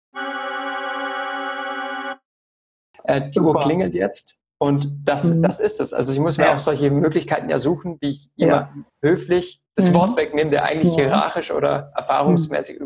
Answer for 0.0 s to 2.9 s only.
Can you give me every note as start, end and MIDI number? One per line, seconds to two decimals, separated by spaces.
0.15 2.12 60
0.15 2.12 61
0.15 2.12 67
0.15 2.12 85
0.15 2.12 90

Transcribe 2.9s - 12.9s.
äh, die Super. Uhr klingelt jetzt und das, mhm. das ist es. Also ich muss mir ja. auch solche Möglichkeiten ja suchen, wie ich immer ja. höflich das mhm. Wort wegnehme, der eigentlich ja. hierarchisch oder erfahrungsmäßig mhm.